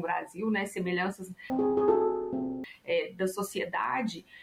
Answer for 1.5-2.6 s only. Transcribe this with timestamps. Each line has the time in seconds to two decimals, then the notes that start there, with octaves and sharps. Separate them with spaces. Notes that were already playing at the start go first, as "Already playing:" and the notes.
Already playing: C4
1.59 G#4
1.77 G#4
1.88 F#4 A4
2.33 C4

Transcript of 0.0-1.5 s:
Brasil, né, semelhanças